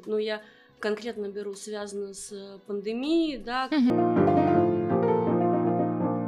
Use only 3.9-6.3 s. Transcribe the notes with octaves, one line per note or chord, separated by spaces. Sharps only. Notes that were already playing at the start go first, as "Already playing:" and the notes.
Already playing: A#2 F3 D#4
F4
G2 D3 F3 G4
F4
D#4
F4
A2 F3
A#2 F3 G4
A#4
A4
A#2 F3 D#4
F4
D#4
A#2 F3 F4
D#4
A#2 F3 D4